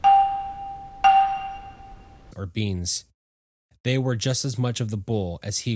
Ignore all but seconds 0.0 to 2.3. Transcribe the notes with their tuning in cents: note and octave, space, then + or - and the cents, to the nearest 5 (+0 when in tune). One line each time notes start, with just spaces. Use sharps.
G5 +10
G5 -10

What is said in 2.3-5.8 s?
or Beans. They were just as much of the bull as he